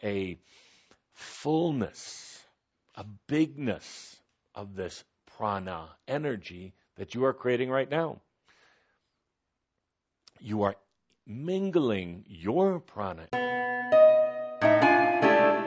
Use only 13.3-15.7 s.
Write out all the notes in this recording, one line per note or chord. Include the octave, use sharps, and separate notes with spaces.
B3
D#5
A2 D#4 E5
D4 F4 F5 G#5
G#3 A3 D4 E4 G4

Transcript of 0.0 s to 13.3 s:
a fullness, a bigness of this prana energy that you are creating right now. You are mingling your prana